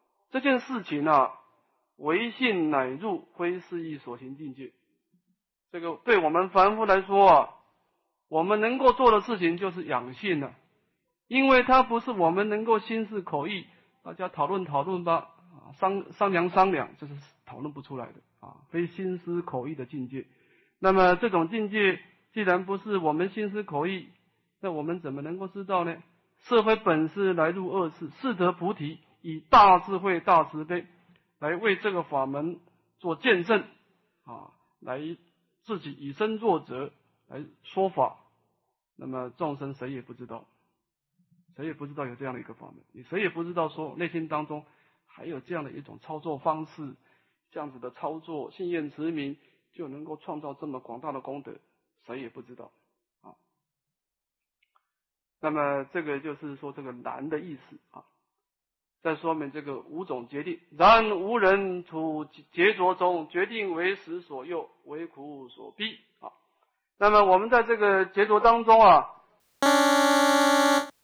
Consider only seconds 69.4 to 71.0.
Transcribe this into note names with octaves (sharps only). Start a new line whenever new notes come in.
C#4 D4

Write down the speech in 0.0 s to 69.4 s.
这件事情啊，唯信乃入，非是意所行境界。这个对我们凡夫来说啊，我们能够做的事情就是养性了，因为它不是我们能够心思口意，大家讨论讨论吧，啊，商商量商量，这是讨论不出来的啊，非心思口意的境界。那么这种境界既然不是我们心思口意，那我们怎么能够知道呢？社会本是来入恶世，是得菩提。以大智慧、大慈悲来为这个法门做见证啊，来自己以身作则来说法。那么众生谁也不知道，谁也不知道有这样的一个法门，你谁也不知道说内心当中还有这样的一种操作方式，这样子的操作，信愿持名就能够创造这么广大的功德，谁也不知道啊。那么这个就是说这个难的意思啊。再说明这个五种决定，然无人处劫着中决定为时所诱，为苦所逼啊。那么我们在这个劫着当中啊，